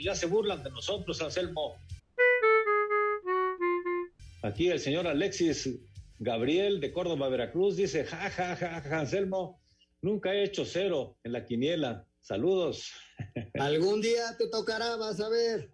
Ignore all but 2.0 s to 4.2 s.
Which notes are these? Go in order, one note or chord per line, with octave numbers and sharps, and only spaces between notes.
B4
A4
G#4
G#4
F#4
F4
F4